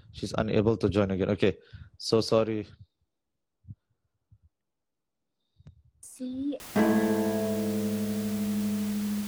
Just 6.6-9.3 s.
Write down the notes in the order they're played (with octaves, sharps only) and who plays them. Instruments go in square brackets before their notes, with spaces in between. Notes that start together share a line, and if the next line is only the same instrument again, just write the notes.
[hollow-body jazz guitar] G#2 A3 E4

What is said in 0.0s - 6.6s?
she's unable to join again. Okay, so sorry. See